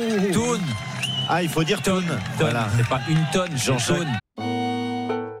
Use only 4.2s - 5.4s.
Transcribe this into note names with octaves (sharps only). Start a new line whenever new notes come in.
A2 B3 A#4 F#5
A4 B4 G5